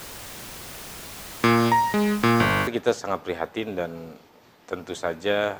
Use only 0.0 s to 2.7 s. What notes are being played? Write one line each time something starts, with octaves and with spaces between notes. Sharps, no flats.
A#2
A#5
G#3
A#2
G1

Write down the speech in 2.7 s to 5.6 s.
kita sangat prihatin dan tentu saja